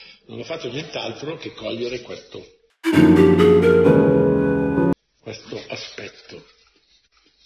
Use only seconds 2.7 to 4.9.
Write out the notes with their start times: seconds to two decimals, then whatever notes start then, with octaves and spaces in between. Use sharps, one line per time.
2.85 E4
2.93 F#2 D3 F3 A#3 D#4
3.16 G4
3.38 G#4
3.62 A#4
3.84 D#2 C#3 E3 G#3 B4
4.77 C#3 F3